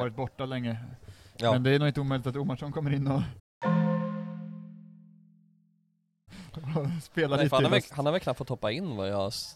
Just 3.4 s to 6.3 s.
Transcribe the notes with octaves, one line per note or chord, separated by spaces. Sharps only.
E3 G#3 C5 A#5